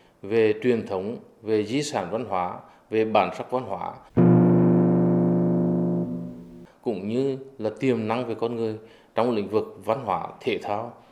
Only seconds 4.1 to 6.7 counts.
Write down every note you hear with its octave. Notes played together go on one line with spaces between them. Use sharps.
B2 F3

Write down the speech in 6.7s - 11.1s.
cũng như là tiềm năng về con người trong lĩnh vực văn hóa, thể thao